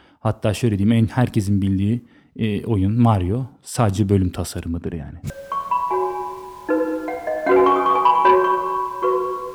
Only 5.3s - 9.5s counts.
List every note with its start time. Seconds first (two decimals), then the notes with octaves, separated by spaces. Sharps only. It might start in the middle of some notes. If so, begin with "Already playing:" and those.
Already playing: C#5
5.52 C#6
5.71 B5
5.91 F#4 C#5 G#5
6.69 D#4 B4
7.08 F#5
7.27 D#5
7.46 C#4 F#4 B4 F#5
7.56 G#5
7.66 C#6
7.76 D#6
7.86 C#6
7.95 G#5
8.05 B5
8.15 C#6
8.24 F#4 C#5 B5
8.44 C#6
9.02 F#4 B4 C#6